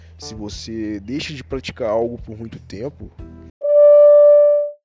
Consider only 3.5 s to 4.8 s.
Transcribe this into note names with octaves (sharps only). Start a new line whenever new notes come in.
D5